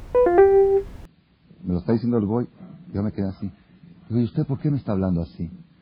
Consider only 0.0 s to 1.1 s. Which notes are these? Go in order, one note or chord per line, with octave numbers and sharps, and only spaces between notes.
B4
F4
G4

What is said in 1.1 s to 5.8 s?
Me lo está diciendo el Goy, yo me quedé así. Digo, ¿y usted por qué me está hablando así?